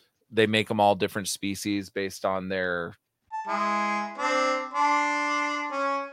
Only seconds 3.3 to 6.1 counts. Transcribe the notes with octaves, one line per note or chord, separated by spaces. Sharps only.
A5
G#3 E4
C4 D4
D4 C6
C#4